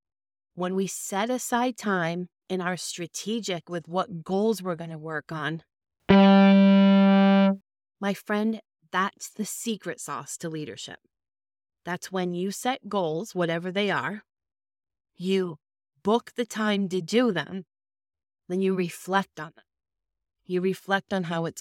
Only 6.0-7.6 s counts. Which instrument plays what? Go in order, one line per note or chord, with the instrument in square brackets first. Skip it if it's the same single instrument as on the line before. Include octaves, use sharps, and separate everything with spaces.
[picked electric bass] G3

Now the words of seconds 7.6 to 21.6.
my friend, that's the secret sauce to leadership. That's when you set goals, whatever they are, you book the time to do them, then you reflect on them. You reflect on how it's